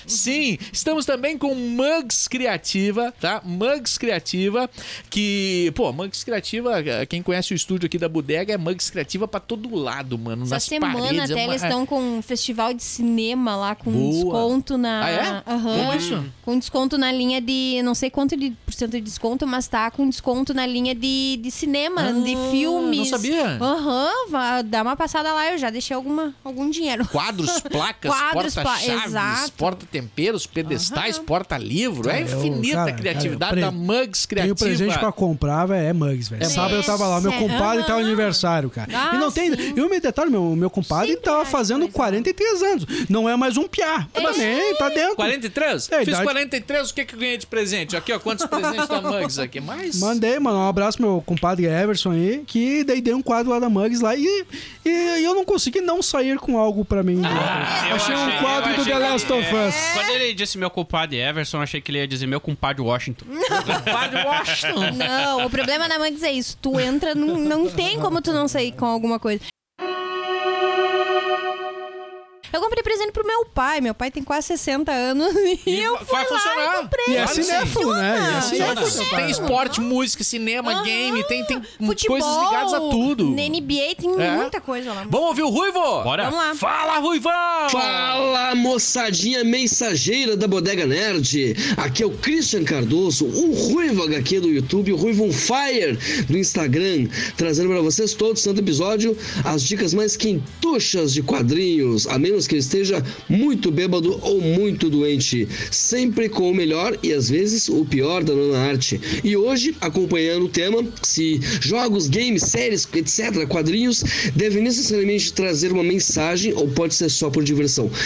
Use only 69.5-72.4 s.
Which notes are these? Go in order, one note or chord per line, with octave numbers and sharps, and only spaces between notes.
F#4 D#5